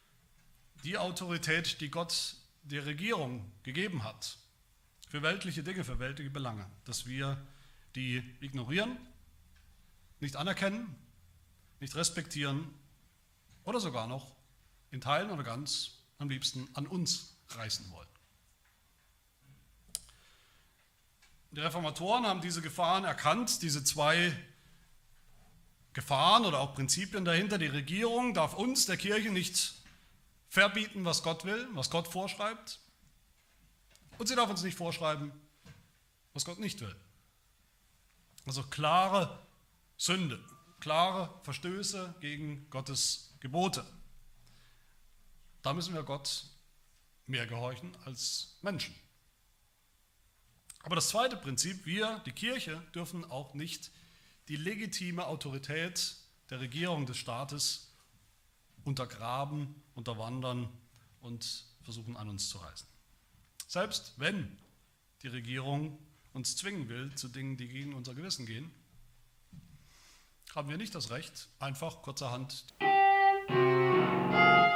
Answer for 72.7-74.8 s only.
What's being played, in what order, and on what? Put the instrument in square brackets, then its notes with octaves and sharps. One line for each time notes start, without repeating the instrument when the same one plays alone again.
[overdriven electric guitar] G4
[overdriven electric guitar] C3 [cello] F#4
[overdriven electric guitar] C#2 F#3
[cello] G#4 F5